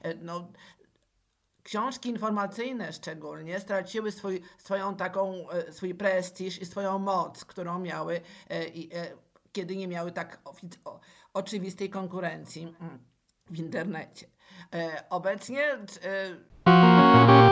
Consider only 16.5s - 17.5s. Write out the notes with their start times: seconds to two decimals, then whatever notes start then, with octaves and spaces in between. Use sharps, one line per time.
16.66 F3 F#4
16.83 A#3
16.98 C#4
17.14 A#2
17.28 C#4 G4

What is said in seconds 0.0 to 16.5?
No, książki informacyjne szczególnie straciły swój, swoją taką, e, swój prestiż i swoją moc, którą miały, e, e, kiedy nie miały tak oczywistej konkurencji mm, w internecie. Obecnie